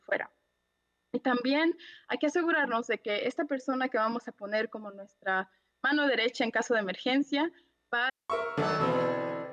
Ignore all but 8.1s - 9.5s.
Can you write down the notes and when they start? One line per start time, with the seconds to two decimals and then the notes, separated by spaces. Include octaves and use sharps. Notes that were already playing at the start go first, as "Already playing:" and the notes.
8.30 A#4 E5 C#6
8.57 D3 D#3 F#3 A4
8.80 B2 D3 E3 C4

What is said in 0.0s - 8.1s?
fuera. Y también hay que asegurarnos de que esta persona que vamos a poner como nuestra mano derecha en caso de emergencia va